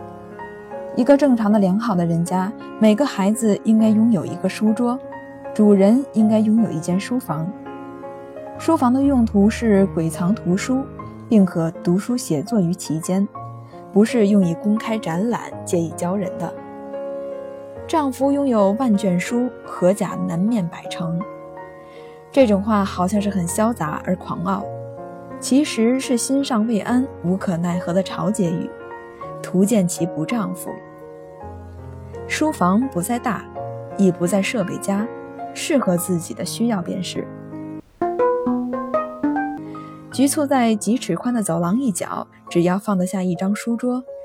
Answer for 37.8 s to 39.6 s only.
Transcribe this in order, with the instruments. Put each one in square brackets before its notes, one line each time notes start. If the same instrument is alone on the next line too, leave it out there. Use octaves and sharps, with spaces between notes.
[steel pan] F4
B4
B3
C5
D#5
D4
G5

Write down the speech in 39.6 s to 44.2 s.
局促在几尺宽的走廊一角，只要放得下一张书桌。